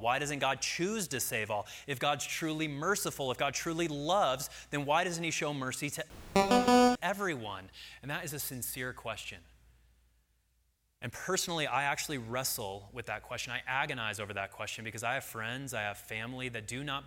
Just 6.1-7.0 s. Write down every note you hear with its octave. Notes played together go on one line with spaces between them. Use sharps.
G3
B3
B3